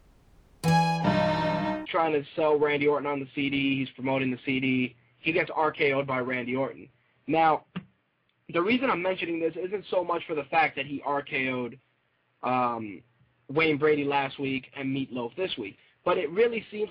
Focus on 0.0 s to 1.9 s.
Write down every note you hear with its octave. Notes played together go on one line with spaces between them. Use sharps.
E3 D5 G#5
B1 G2 D#4